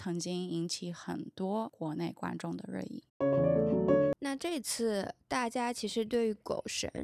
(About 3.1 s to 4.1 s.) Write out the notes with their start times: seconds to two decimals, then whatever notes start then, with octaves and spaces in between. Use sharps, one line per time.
3.20 C#3 C#5
3.33 E2 C#5
3.43 D5
3.55 A3
3.72 F#3
3.88 D3 C#5